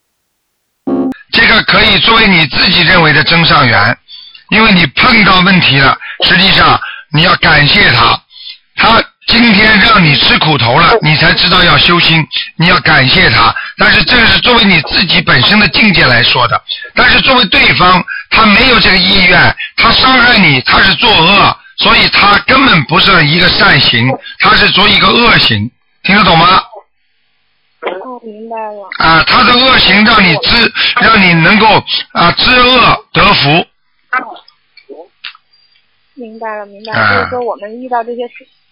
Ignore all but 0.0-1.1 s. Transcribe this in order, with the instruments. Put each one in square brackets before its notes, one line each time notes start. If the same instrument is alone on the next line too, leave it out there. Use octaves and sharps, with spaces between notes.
[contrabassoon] C#2 [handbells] C4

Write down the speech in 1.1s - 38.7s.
这个可以作为你自己认为的增上缘，因为你碰到问题了，实际上你要感谢他，他今天让你吃苦头了，你才知道要修心，你要感谢他。但是这是作为你自己本身的境界来说的，但是作为对方，他没有这个意愿，他伤害你，他是作恶，所以他根本不是一个善行，他是做一个恶行，听得懂吗？哦，明白了。啊，他的恶行让你知，让你能够啊知恶得福。明白了，明白啊了。就是说，我们遇到这些事，